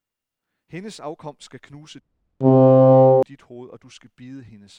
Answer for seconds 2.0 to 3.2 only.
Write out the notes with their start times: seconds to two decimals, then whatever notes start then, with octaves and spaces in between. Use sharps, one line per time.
2.43 C3